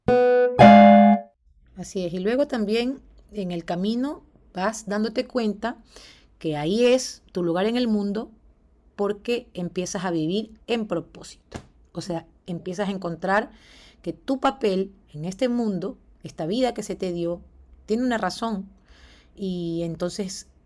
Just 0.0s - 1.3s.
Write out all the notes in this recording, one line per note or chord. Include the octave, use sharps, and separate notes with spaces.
B3
G#3 D5 F5 F#5 G#5